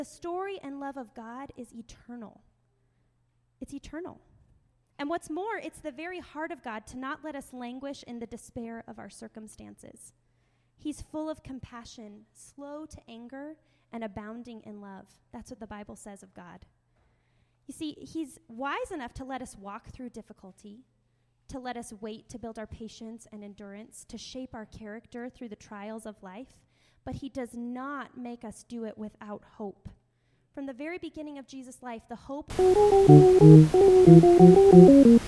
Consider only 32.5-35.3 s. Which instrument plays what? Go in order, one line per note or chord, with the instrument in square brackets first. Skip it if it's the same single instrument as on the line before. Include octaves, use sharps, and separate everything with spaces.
[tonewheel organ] F#4
G#4
G4
[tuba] D3 [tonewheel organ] F#4
[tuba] D#3 [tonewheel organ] G#4
[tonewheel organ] F#4
G4
F#4
[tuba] E3 [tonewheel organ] F4
[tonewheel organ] F4
[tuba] F3 [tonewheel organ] F#4
[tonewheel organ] G4
[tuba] F3 [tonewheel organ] F#4
[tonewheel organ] C#4
A#3